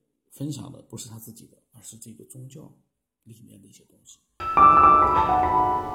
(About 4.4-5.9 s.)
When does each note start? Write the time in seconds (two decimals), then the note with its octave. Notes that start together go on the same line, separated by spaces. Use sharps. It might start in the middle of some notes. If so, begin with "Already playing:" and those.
Already playing: E6
4.57 D6
4.62 E6
4.77 E6
4.83 D6
5.02 B5
5.16 A5
5.29 F#5
5.43 B5